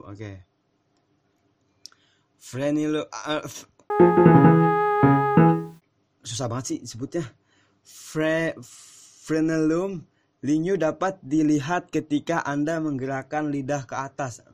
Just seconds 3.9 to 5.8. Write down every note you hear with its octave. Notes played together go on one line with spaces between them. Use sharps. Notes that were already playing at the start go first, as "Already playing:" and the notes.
Already playing: G#4
F3
F3
E3
C#3
E3
C#3
E3